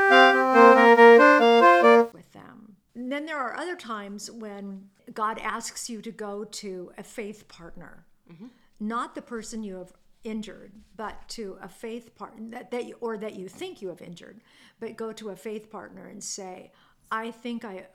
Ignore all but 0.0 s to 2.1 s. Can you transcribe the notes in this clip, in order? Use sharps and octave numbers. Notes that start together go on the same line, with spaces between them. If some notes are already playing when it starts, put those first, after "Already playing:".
Already playing: G4
C4 F5
C4
A#3 C5
A#3 A#4
A#3 A#4
D4 C5
A#3 F5
F4 C5
A#3 D5